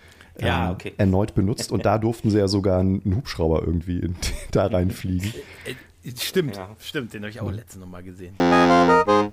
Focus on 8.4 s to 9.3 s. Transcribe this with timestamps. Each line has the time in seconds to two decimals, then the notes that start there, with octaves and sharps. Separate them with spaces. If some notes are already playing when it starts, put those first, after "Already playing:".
Already playing: F2
8.51 D#5 G#5
8.69 C5 F5
8.88 A#4 D#5
9.07 G#2 G#4 C5